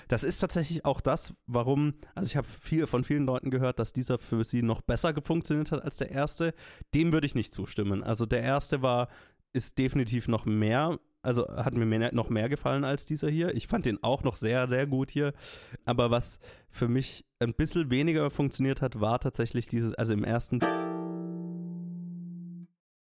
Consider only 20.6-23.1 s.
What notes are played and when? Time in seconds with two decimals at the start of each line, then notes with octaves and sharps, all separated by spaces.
20.62 F3 E4 G4 A4 A#4 D5